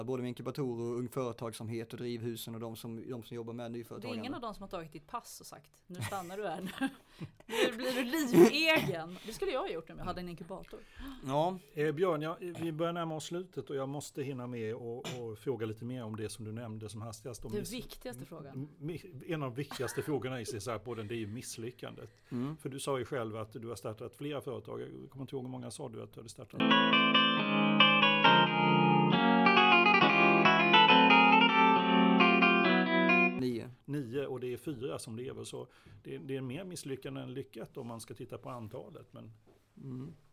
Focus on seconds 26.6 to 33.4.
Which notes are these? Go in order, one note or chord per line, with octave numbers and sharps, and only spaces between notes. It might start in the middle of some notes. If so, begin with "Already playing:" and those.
Already playing: E3 A3 C4
B4 C#5
C5 D5
C5 D5
D#3 G#3 C#4
C5 D5
B4 C#5
D3 F3 G#3 C#4 A#4 C5
G#4 A#4
F#3 A#3 C#4
G4
F#4 G#4
F4
G#4
G4
E3 G#3 C#4 F#4
F4 G4
E4 F#4
F4
A4 B4
F#3 A3 C4 A4 B4
G#4 A#4
A4
A#4
G4 A4
F#3 A3 C4
F4 G4
F4 G4
F#3 B3 E4
E4
F4